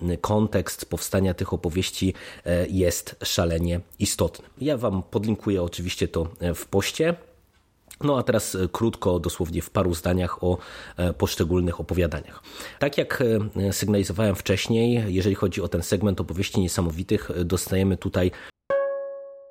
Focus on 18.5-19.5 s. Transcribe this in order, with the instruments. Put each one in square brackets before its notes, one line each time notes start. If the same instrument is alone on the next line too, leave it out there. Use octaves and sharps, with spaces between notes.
[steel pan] C#5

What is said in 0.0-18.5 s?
kontekst powstania tych opowieści e, jest szalenie istotny. Ja Wam podlinkuję oczywiście to w poście. No a teraz e, krótko, dosłownie w paru zdaniach o e, poszczególnych opowiadaniach. Tak jak e, sygnalizowałem wcześniej, jeżeli chodzi o ten segment opowieści niesamowitych, dostajemy tutaj